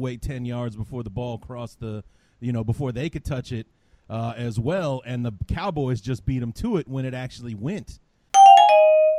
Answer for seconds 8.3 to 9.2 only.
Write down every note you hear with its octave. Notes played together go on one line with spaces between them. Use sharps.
G5
F5
G#5
D#5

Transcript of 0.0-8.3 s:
wait 10 yards before the ball crossed the, you know, before they could touch it uh, as well. And the Cowboys just beat them to it when it actually went